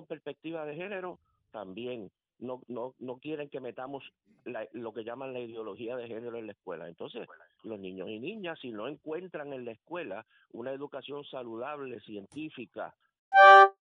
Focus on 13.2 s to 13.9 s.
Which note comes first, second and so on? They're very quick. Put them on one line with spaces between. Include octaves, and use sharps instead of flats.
G5 D5 G4